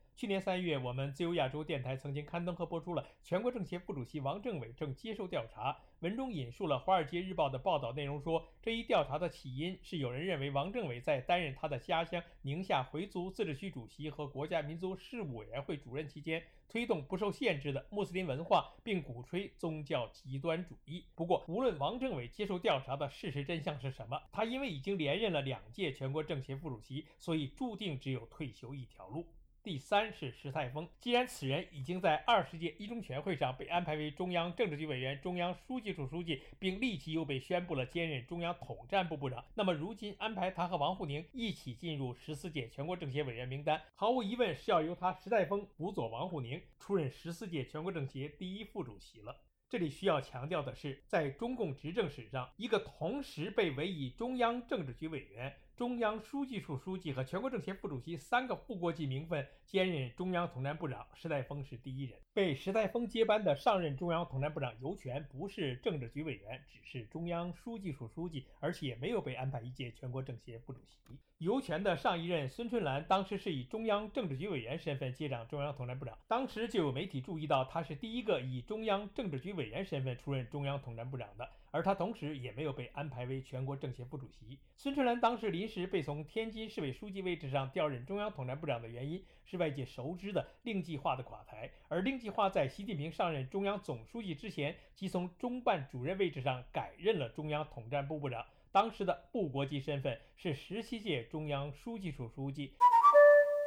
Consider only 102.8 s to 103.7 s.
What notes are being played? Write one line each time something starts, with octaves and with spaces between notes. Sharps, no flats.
B5
A#5
D6
D5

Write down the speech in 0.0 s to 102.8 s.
去年三月，我们自由亚洲电台曾经刊登和播出了全国政协副主席王政委正接受调查。文中引述了《华尔街日报》的报道内容，说这一调查的起因是有人认为王政委在担任他的家乡宁夏回族自治区主席和国家民族事务委员会主任期间，推动不受限制的穆斯林文化，并鼓吹宗教极端主义。不过，无论王政委接受调查的事实真相是什么，他因为已经连任了两届全国政协副主席，所以注定只有退休一条路。第三是石泰峰，既然此人已经在二十届一中全会上被安排为中央政治局委员、中央书记处书记，并立即又被宣布了兼任中央统战部部长，那么如今安排他和王沪宁一起进入十四届全国政协委员名单，毫无疑问是要由他石泰峰辅佐王沪宁出任十四届全国政协第一副主席了。这里需要强调的是，在中共执政史上，一个同时被委以中央政治局委员。中央书记处书记和全国政协副主席三个副国级名分，兼任中央统战部长。石泰峰是第一人，被石泰峰接班的上任中央统战部长尤权不是政治局委员，只是中央书记处书记，而且没有被安排一届全国政协副主席。尤权的上一任孙春兰当时是以中央政治局委员身份接掌中央统战部长，当时就有媒体注意到他是第一个以中央政治局委员身份出任中央统战部长的。而他同时也没有被安排为全国政协副主席。孙春兰当时临时被从天津市委书记位置上调任中央统战部长的原因是外界熟知的令计划的垮台，而令计划在习近平上任中央总书记之前，即从中办主任位置上改任了中央统战部部长，当时的部国级身份是十七届中央书记处书记。